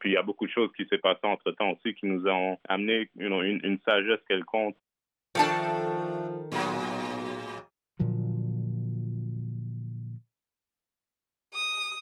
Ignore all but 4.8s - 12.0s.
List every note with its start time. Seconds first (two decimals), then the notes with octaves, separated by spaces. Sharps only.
5.35 D#3 F3 A3 D4 A4 A5
6.52 B1 A2 F#3 G#3
7.99 A#2 D3 F3 F#3
11.54 D#6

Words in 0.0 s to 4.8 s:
puis il y a beaucoup de choses qui s'est passé entre temps aussi qui nous ont amené une, sagesse quelconque